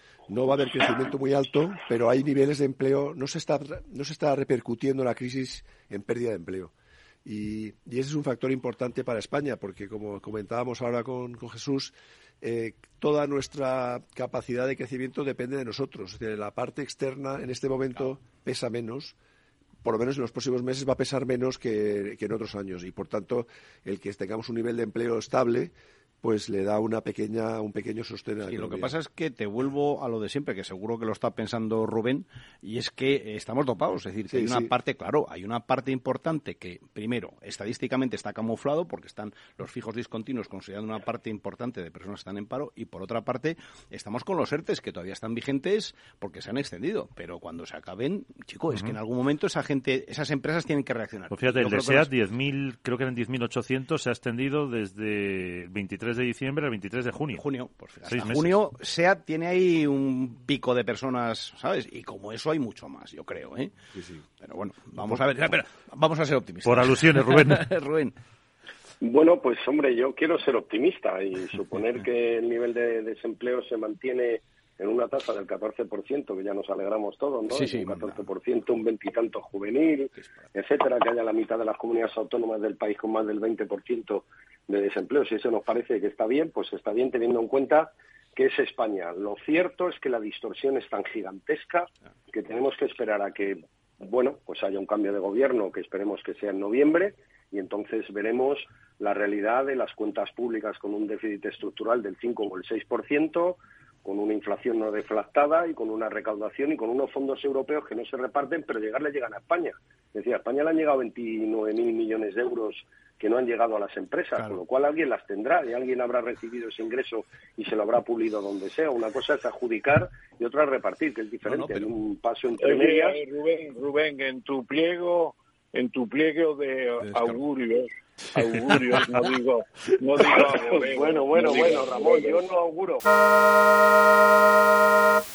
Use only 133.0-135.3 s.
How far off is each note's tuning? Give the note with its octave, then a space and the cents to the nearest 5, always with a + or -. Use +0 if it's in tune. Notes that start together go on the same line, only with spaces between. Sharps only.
G#3 +0 A#4 +0 D#5 +25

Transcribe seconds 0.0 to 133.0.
no va a haber crecimiento muy alto, pero hay niveles de empleo, no se está, no se está repercutiendo la crisis en pérdida de empleo. Y, ese es un factor importante para España, porque como comentábamos ahora con, Jesús, eh, toda nuestra capacidad de crecimiento depende de nosotros. la parte externa en este momento pesa menos, por lo menos en los próximos meses va a pesar menos que, que en otros años. Y por tanto, el que tengamos un nivel de empleo estable pues le da una pequeña, un pequeño sostén a Y lo que pasa es que te vuelvo a lo de siempre, que seguro que lo está pensando Rubén, y es que estamos dopados. Es decir, que hay una parte, claro, hay una parte importante que, primero, estadísticamente está camuflado, porque están los fijos discontinuos considerando una parte importante de personas que están en paro, y por otra parte, estamos con los ERTES, que todavía están vigentes porque se han extendido. Pero cuando se acaben, chico, es que en algún momento esa gente, esas empresas tienen que reaccionar. Pues fíjate, el de SEAT, 10.000, creo que eran 10.800, se ha extendido desde 23 de diciembre al 23 de junio. Junio, pues hasta junio SEAT tiene ahí un pico de personas, ¿sabes? Y como eso hay mucho más, yo creo, ¿eh? Sí, sí. Pero bueno, vamos a ver, pero vamos a ser optimistas. Por alusiones, Rubén. Rubén. Bueno, pues hombre, yo quiero ser optimista y suponer que el nivel de desempleo se mantiene en una tasa del 14%, que ya nos alegramos todos, ¿no? Sí, sí, un 14%, un veintitanto juvenil, etcétera, que haya la mitad de las comunidades autónomas del país con más del 20% de desempleo. Si eso nos parece que está bien, pues está bien teniendo en cuenta que es España. Lo cierto es que la distorsión es tan gigantesca que tenemos que esperar a que, bueno, pues haya un cambio de gobierno que esperemos que sea en noviembre y entonces veremos la realidad de las cuentas públicas con un déficit estructural del 5 o el 6%, con una inflación no deflactada y con una recaudación y con unos fondos europeos que no se reparten, pero llegarle llegan a España. Es decir, a España le han llegado 29.000 millones de euros que no han llegado a las empresas, con lo cual alguien las tendrá y alguien habrá recibido ese ingreso y se lo habrá pulido donde sea. Una cosa es adjudicar y otra es repartir, que es diferente. Hay un paso entre medias. Rubén, Rubén, en tu pliego, en tu pliego de augurios, augurios, no digo, no digo Bueno, bueno, bueno, Ramón, yo no auguro.